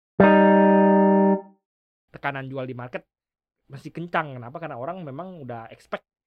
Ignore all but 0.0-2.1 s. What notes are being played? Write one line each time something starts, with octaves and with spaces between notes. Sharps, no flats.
G3 D#4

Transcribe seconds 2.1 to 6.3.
tekanan jual di market masih kencang. Kenapa? Karena orang memang udah expect